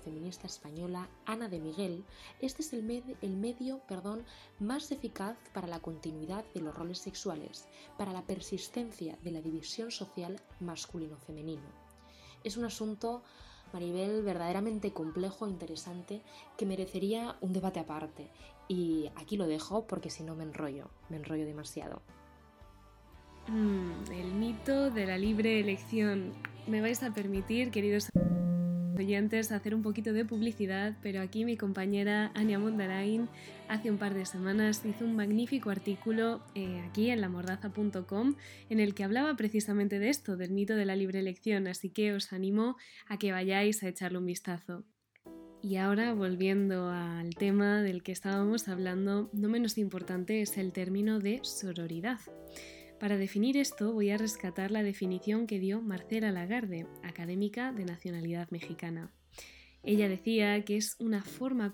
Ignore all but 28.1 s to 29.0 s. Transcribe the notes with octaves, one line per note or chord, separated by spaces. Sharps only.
F3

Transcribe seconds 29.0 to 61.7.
oyentes, hacer un poquito de publicidad, pero aquí mi compañera Ania Mondarain hace un par de semanas hizo un magnífico artículo eh, aquí en lamordaza.com en el que hablaba precisamente de esto, del mito de la libre elección, así que os animo a que vayáis a echarle un vistazo. Y ahora, volviendo al tema del que estábamos hablando, no menos importante es el término de sororidad. Para definir esto voy a rescatar la definición que dio Marcela Lagarde, académica de nacionalidad mexicana. Ella decía que es una forma